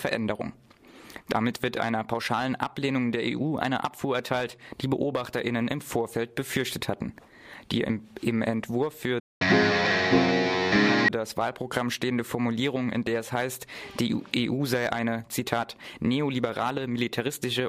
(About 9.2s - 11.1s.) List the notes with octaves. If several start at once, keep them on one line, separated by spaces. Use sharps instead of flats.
F#2
G#2 F3 G#3 C4 F4 G#4
F2
G#2
F#2
C3 F#3 C4 F4 A#4
G#2 C#3 G#3 D#4
A#2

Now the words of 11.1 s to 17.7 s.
das Wahlprogramm stehende Formulierung, in der es heißt, die EU sei eine, Zitat, neoliberale, militaristische